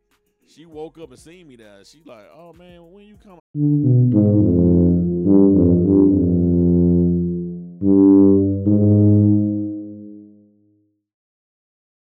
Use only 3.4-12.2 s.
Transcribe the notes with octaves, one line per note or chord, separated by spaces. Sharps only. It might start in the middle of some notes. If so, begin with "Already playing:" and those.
D3
B2
G#2
F2
G2
F2
G2
F2
G2
G#2